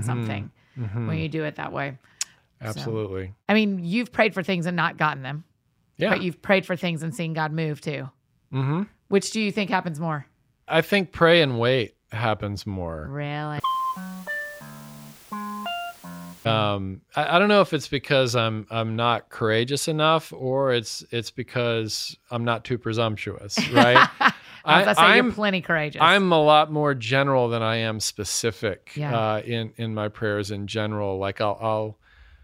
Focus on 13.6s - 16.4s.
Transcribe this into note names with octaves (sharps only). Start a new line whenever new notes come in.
C6
F#3
D5
D2
G#3
F5
F2